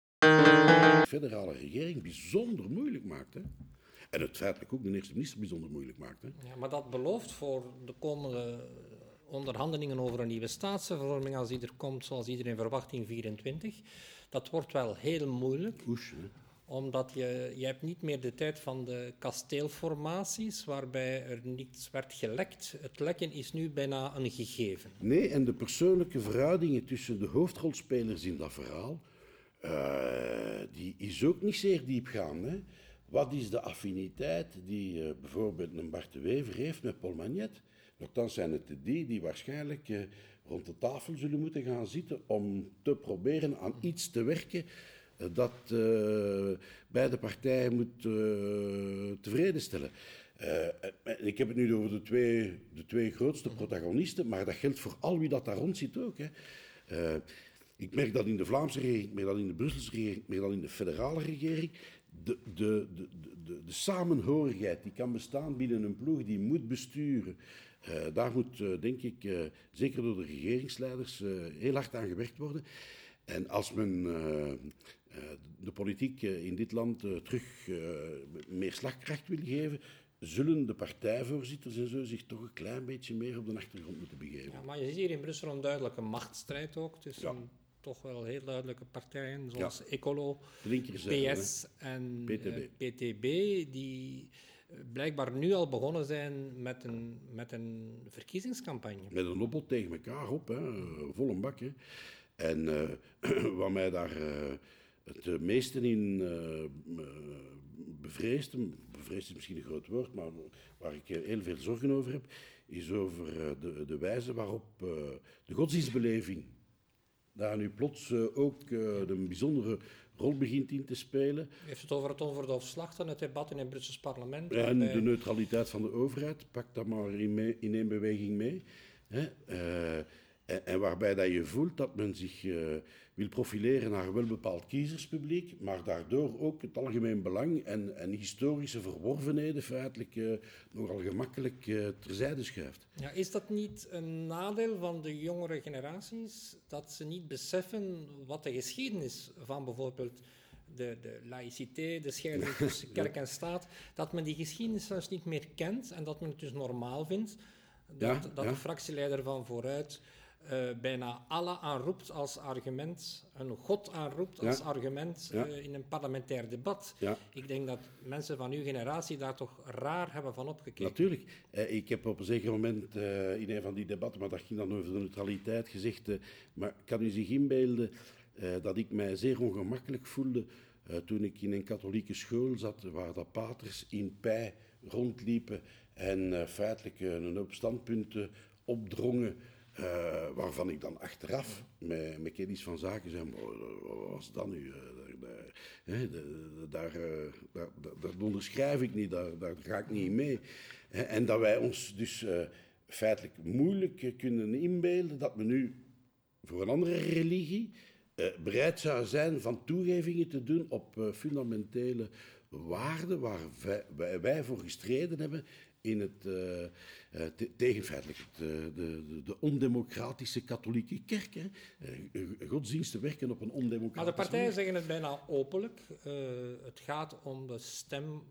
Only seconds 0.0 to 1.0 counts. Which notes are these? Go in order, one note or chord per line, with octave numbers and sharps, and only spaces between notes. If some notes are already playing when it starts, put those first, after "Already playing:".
D#3
D3
D#3
E3
D#3